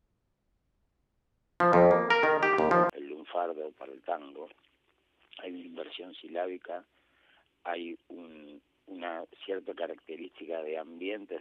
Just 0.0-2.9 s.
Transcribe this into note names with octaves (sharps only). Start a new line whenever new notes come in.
F3
F2
A#3
A#4
D#3
G4
D#2
F3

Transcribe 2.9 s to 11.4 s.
el lunfardo para el tango. Hay una inversión silábica, hay un, una cierta característica de ambientes